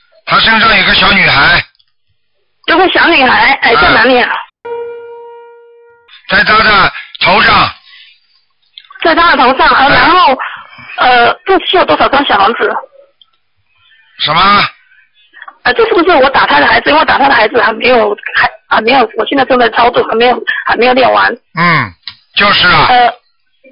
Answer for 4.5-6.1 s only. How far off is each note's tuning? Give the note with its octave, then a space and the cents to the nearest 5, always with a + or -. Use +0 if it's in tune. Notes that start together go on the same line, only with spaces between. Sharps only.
A#4 +15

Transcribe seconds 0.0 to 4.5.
他身上有个小女孩，有个小女孩，哎，在哪里啊？